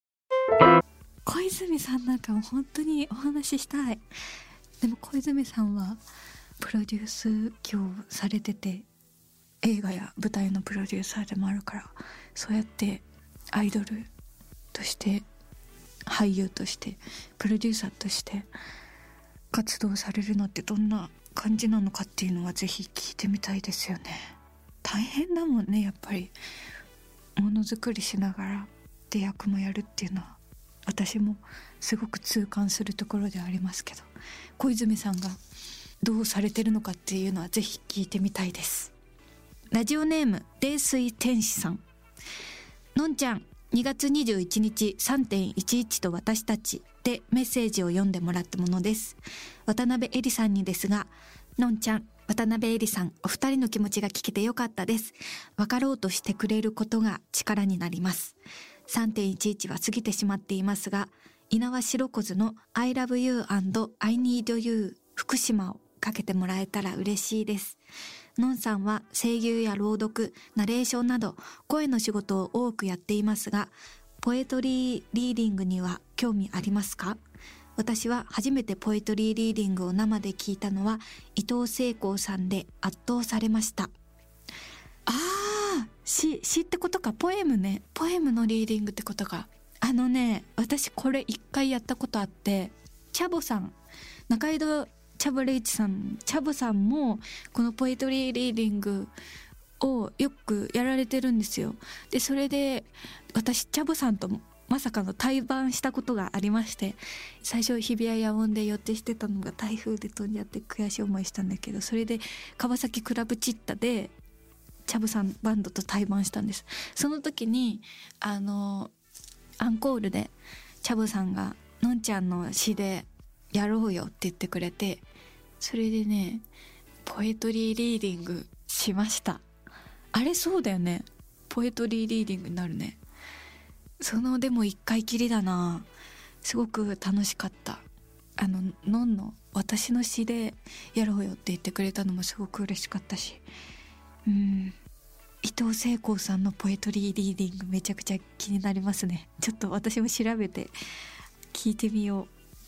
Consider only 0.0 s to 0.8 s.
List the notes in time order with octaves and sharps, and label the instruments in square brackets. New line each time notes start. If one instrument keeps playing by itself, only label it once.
[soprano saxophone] C5
[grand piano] A4 A#4 E5
[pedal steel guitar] E3 B5 E6 [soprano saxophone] C4 [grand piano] F4 C5 D6